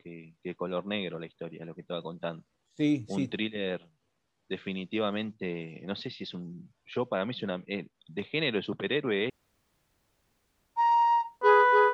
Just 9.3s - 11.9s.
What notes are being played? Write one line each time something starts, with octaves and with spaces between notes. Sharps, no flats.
A#5
G#4 B4
G#4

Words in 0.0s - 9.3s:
que, que color negro la historia, lo que te va contando. Un thriller definitivamente, no sé si es un, yo para mí es una, eh, de género de superhéroe